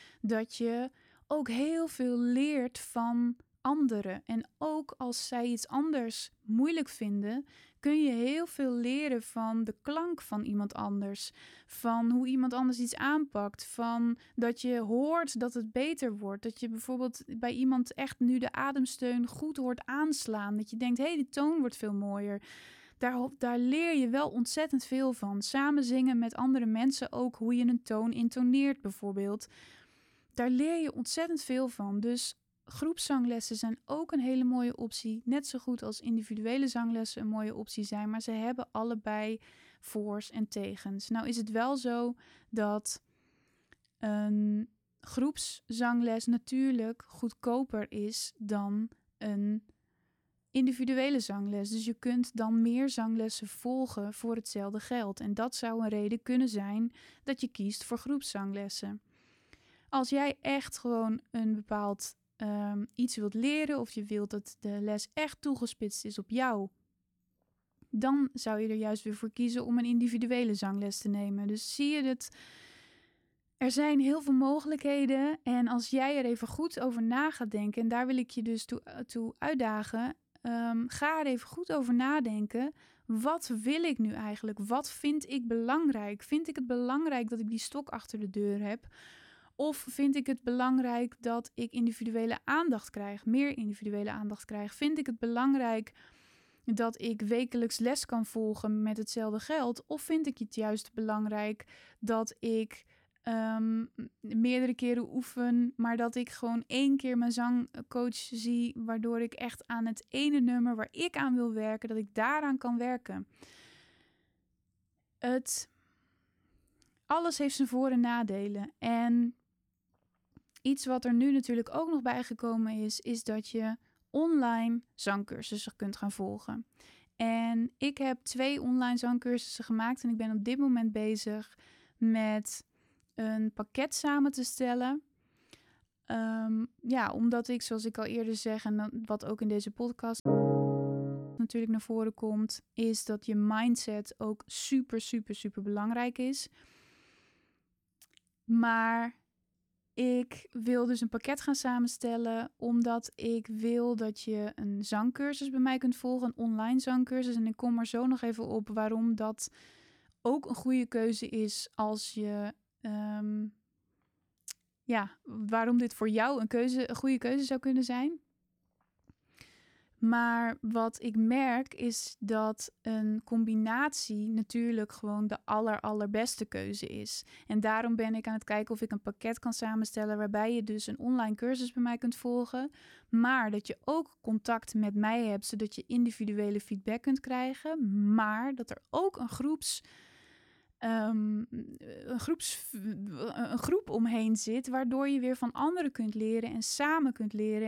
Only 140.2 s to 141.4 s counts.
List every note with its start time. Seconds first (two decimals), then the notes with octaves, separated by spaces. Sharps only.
140.25 C#3 G#3 D#4 A#4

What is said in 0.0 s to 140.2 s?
dat je ook heel veel leert van anderen. En ook als zij iets anders moeilijk vinden, kun je heel veel leren van de klank van iemand anders. Van hoe iemand anders iets aanpakt. Van dat je hoort dat het beter wordt. Dat je bijvoorbeeld bij iemand echt nu de ademsteun goed hoort aanslaan. Dat je denkt, hé, hey, de toon wordt veel mooier. Daar, daar leer je wel ontzettend veel van. Samen zingen met andere mensen ook hoe je een toon intoneert bijvoorbeeld. Daar leer je ontzettend veel van. Dus groepszanglessen zijn ook een hele mooie optie. Net zo goed als individuele zanglessen een mooie optie zijn. Maar ze hebben allebei voor's en tegens. Nou is het wel zo dat een groepszangles natuurlijk goedkoper is dan een individuele zangles. Dus je kunt dan meer zanglessen volgen voor hetzelfde geld. En dat zou een reden kunnen zijn dat je kiest voor groepszanglessen. Als jij echt gewoon een bepaald um, iets wilt leren of je wilt dat de les echt toegespitst is op jou, dan zou je er juist weer voor kiezen om een individuele zangles te nemen. Dus zie je het. Er zijn heel veel mogelijkheden en als jij er even goed over na gaat denken, en daar wil ik je dus toe, toe uitdagen, um, ga er even goed over nadenken. Wat wil ik nu eigenlijk? Wat vind ik belangrijk? Vind ik het belangrijk dat ik die stok achter de deur heb? Of vind ik het belangrijk dat ik individuele aandacht krijg, meer individuele aandacht krijg? Vind ik het belangrijk dat ik wekelijks les kan volgen met hetzelfde geld? Of vind ik het juist belangrijk dat ik ehm, meerdere keren oefen, maar dat ik gewoon één keer mijn zangcoach zie, waardoor ik echt aan het ene nummer waar ik aan wil werken, dat ik daaraan kan werken? Het alles heeft zijn voor- en nadelen. En Iets wat er nu natuurlijk ook nog bijgekomen is, is dat je online zangcursussen kunt gaan volgen. En ik heb twee online zangcursussen gemaakt en ik ben op dit moment bezig met een pakket samen te stellen. Um, ja, omdat ik, zoals ik al eerder zeg, en wat ook in deze podcast